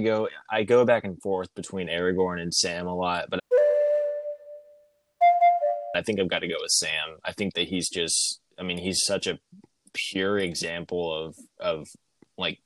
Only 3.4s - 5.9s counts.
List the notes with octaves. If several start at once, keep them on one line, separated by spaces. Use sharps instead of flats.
B4
D5
F5
F5
D5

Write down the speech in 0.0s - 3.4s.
go. I go back and forth between Aragorn and Sam a lot, but